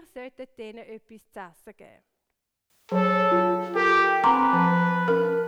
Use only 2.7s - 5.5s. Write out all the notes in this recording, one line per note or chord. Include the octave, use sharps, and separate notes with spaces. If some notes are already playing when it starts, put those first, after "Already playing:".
F#3 G#4 A4 C#5
F4
G4 A4 A#4 G5
C4 B4 F#5 G#5 A#5 C6 D6
F3 A5
C#4 A#4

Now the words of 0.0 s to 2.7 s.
solltet denen etwas zu essen geben.